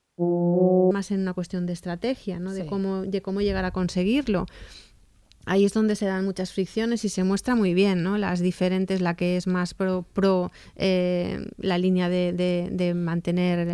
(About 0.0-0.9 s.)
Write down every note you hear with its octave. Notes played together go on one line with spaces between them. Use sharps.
F3
F#3